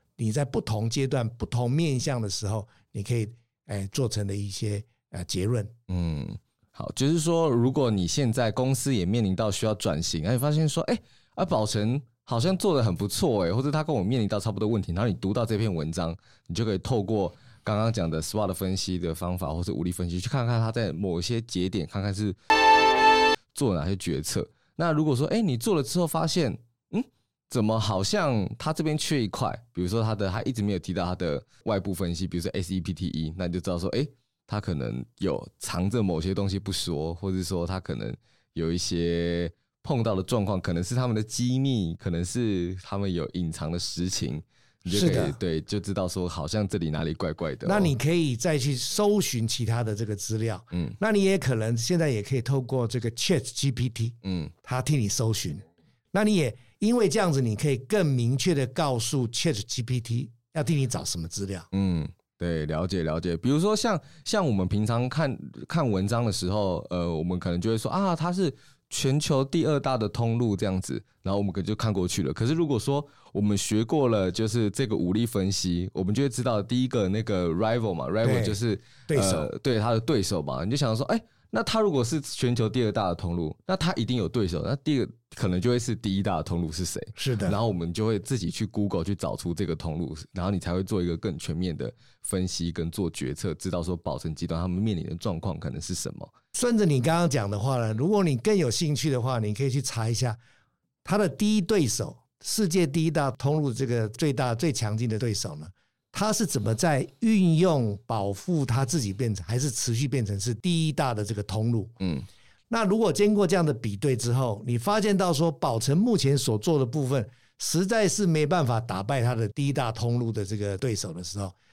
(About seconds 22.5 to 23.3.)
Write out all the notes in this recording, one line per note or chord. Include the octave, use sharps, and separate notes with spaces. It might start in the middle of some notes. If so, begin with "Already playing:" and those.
Already playing: C4 D#4 G4 A4 A5
A4 A5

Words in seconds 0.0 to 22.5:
你在不同阶段、不同面向的时候，你可以诶做成的一些呃结论。嗯，好，就是说，如果你现在公司也面临到需要转型，而且发现说，哎，啊宝成好像做得很不错，诶，或者他跟我面临到差不多问题，然后你读到这篇文章，你就可以透过刚刚讲的 SWOT 分析的方法，或是武力分析，去看看他在某些节点，看看是